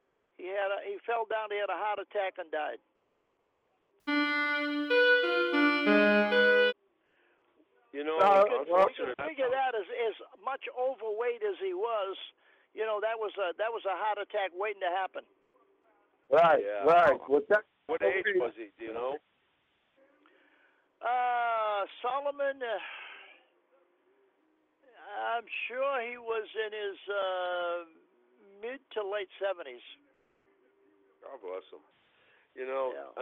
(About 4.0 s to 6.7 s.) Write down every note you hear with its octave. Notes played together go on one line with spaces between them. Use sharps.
D4
B4
F4
D4
G#3
B4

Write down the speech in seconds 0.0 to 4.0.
he had a, he fell down. He had a heart attack and died.